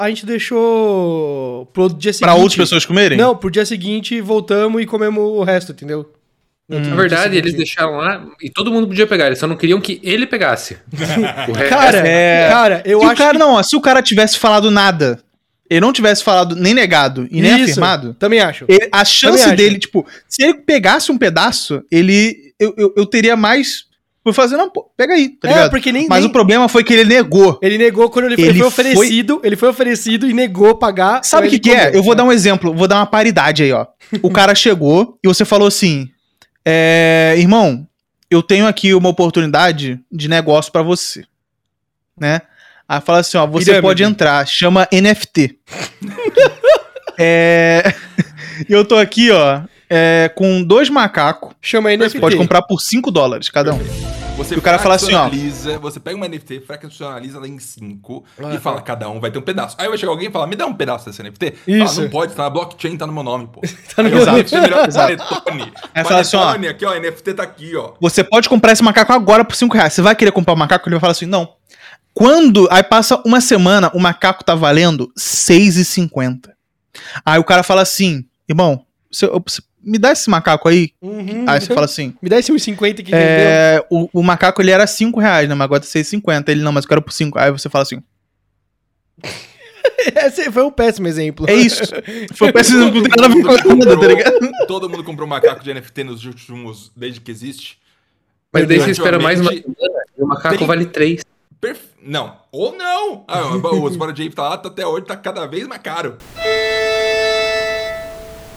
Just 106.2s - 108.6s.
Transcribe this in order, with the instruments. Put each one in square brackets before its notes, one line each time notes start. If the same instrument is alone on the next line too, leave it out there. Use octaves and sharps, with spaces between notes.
[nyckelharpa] A4 E5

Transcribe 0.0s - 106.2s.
A gente deixou. Pro dia seguinte. Pra outras pessoas comerem? Não, pro dia seguinte voltamos e comemos o resto, entendeu? Hum. Na verdade, eles deixaram lá e todo mundo podia pegar, eles só não queriam que ele pegasse. Cara, É. cara, eu se acho o cara que... não, se o cara tivesse falado nada, ele não tivesse falado nem negado e nem Isso, afirmado, Também acho. ele- a chance acho. dele, tipo, se ele pegasse um pedaço, ele eu, eu, eu teria mais por fazer, não, pô, pega aí, tá é, ligado? porque nem, Mas nem- o problema foi que ele negou. ele negou quando ele, foi- Ele ele foi oferecido, ele foi oferecido e negou pagar. Sabe o que, que é? Eu vou dar um exemplo, vou dar uma paridade aí, ó. O cara chegou e você falou assim: é, irmão, eu tenho aqui uma oportunidade de negócio pra você. Né? Aí fala assim: ó, você pode entrar, chama NFT. é. Eu tô aqui, ó, é, com dois macacos. Chama aí nesse Você pode comprar por 5 dólares cada um. Você E o cara fala assim, ó. Você pega uma NFT, fraccionaliza ela em 5 Ah, e fala, cada um vai ter um pedaço. Aí vai chegar alguém e falar, me dá um pedaço dessa NFT. Isso. Fala, não pode, tá na blockchain, tá no meu nome, pô. Tá no Aí meu eu nome. você melhor panetone. Assim, ó. Aqui, ó, NFT tá aqui, ó. Você pode comprar esse macaco agora por 5 reais. Você vai querer comprar o macaco? Ele vai falar assim: não. Quando. Aí passa uma semana, o macaco tá valendo 6,50. Aí o cara fala assim: irmão, você- me dá esse macaco aí. Uhum. Aí você fala assim: Me dá esse 1,50 que vendeu. é, o, o macaco ele era 5 reais, né? Mas agora tá 6,50. Ele não, mas eu quero por 5. Aí você fala assim: Esse foi um péssimo exemplo. é isso. Foi péssimo, não tem nada a ver com nada, tá ligado? Todo mundo comprou macaco de NFT nos últimos, desde que existe. Mas daí você espera mais uma e o macaco tem- vale 3. Perf- Não, ou não. Ah, o Sport Jape tá lá, tá até hoje, tá cada vez mais caro.